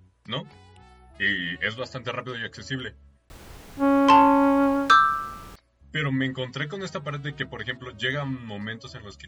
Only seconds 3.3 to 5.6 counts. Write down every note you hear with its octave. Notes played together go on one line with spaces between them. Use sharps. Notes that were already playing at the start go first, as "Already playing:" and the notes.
C#4
A5 C6
D6 E6 G6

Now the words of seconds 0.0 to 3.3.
¿no? Y es bastante rápido y accesible.